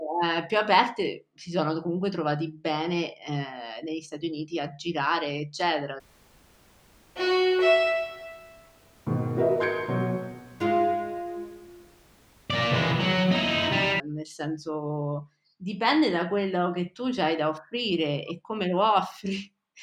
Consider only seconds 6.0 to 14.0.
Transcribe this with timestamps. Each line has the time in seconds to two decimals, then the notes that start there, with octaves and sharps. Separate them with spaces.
7.17 F#4
7.60 E5
9.07 G#2 B2 D#3
9.37 F#4 A#4 B4 D#5 E5
9.60 C6 G6 G#6 C#7
9.88 B2 F#3
10.60 G#3 F4
12.50 A#4 D5
12.72 E3 G#3
13.00 F#3
13.32 D#4 E4
13.72 G3